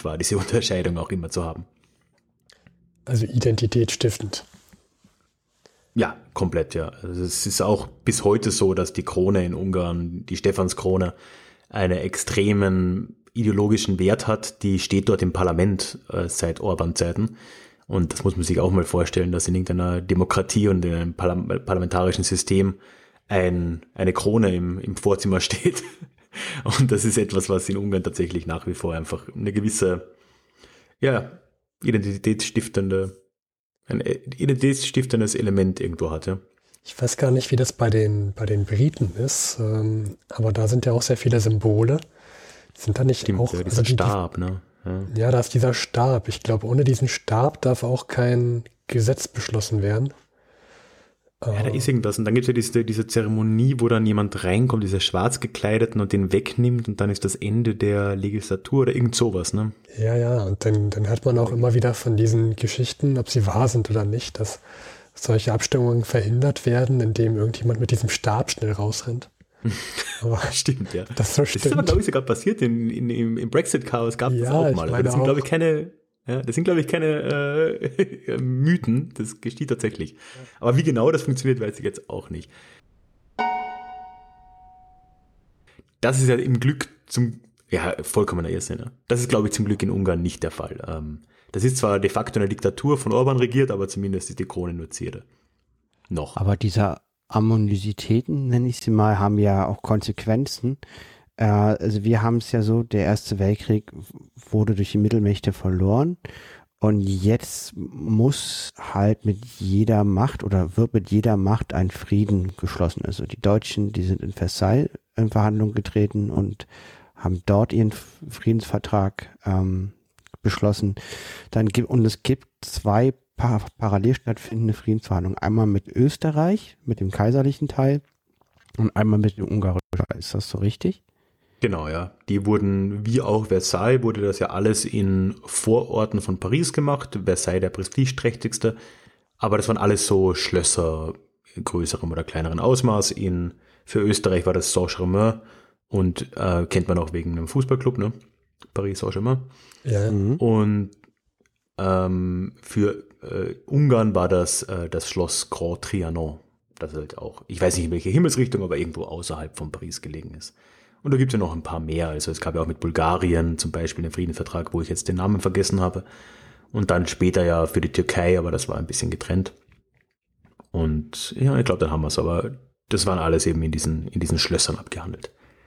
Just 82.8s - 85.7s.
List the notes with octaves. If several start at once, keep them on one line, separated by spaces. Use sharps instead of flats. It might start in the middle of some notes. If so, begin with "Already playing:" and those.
F#5 A#5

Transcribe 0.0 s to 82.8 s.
war, diese Unterscheidung auch immer zu haben. Also identitätsstiftend. Ja, komplett, ja. Also es ist auch bis heute so, dass die Krone in Ungarn, die Stephanskrone, einen extremen ideologischen Wert hat. Die steht dort im Parlament äh, seit Orban-Zeiten. Und das muss man sich auch mal vorstellen, dass in irgendeiner Demokratie und in einem Parla parlamentarischen System ein, eine Krone im, im Vorzimmer steht. Und das ist etwas, was in Ungarn tatsächlich nach wie vor einfach eine gewisse, ja, identitätsstiftende ein identitätsstiftendes Element irgendwo hatte. Ich weiß gar nicht, wie das bei den, bei den Briten ist, ähm, aber da sind ja auch sehr viele Symbole. Sind da nicht Stimmt, auch. Ja, dieser also die, Stab, ne? Ja. ja, da ist dieser Stab. Ich glaube, ohne diesen Stab darf auch kein Gesetz beschlossen werden. Ja, da ist irgendwas. Und dann gibt es ja diese, diese Zeremonie, wo dann jemand reinkommt, dieser schwarz gekleideten und den wegnimmt und dann ist das Ende der Legislatur oder irgend sowas, ne? Ja, ja. Und dann, dann hört man auch immer wieder von diesen Geschichten, ob sie wahr sind oder nicht, dass solche Abstimmungen verhindert werden, indem irgendjemand mit diesem Stab schnell rausrennt. Aber stimmt, ja. Das, so stimmt. das ist aber, glaube ich, sogar passiert in, in, im, Brexit-Chaos gab es ja, auch mal. das sind, glaube ich, keine ja, das sind, glaube ich, keine äh, Mythen. Das geschieht tatsächlich. Aber wie genau das funktioniert, weiß ich jetzt auch nicht.